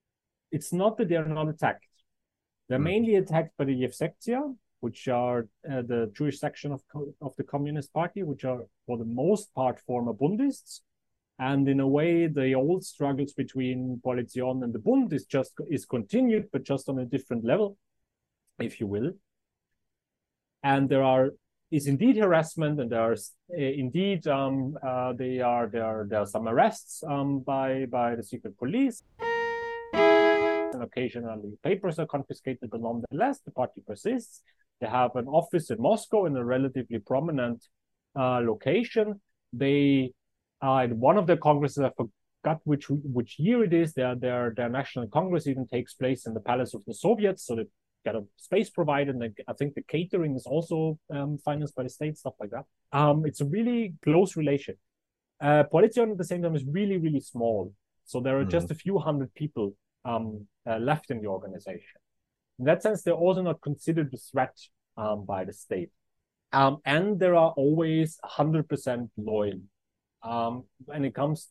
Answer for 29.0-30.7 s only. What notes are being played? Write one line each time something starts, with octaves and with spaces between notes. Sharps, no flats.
A#4
E4 G#4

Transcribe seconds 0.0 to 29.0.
it's not that they are not attacked. They're mm. mainly attacked by the Yevsektia, which are uh, the Jewish section of, of the Communist Party, which are for the most part former Bundists. And in a way, the old struggles between Poale Zion and the Bund is just is continued, but just on a different level, if you will. And there are is indeed harassment, and there are uh, indeed um, uh, they are there are there are some arrests um, by by the secret police,